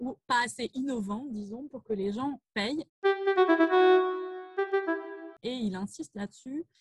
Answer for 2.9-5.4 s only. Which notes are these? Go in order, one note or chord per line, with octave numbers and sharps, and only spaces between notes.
G4
G4
F#4
E4
E4
F#4
G4
G4
E4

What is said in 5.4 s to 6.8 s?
Et il insiste là-dessus.